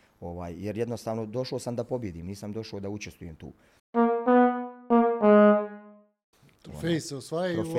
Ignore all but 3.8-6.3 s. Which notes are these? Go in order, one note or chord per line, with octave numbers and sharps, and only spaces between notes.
A#3
B3
A#3
G#3